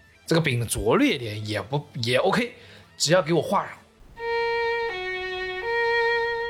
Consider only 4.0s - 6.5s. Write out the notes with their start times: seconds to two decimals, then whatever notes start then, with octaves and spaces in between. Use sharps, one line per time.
4.20 A#4
4.92 F#4
5.66 A#4